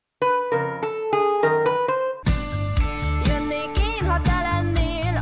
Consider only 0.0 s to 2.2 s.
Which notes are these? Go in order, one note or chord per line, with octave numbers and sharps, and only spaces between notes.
B4
F2 C#3 A#4
A4
G#4
F#2 D#3 A#4
B4
C5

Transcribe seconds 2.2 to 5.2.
Jönnék én, ha te lennél,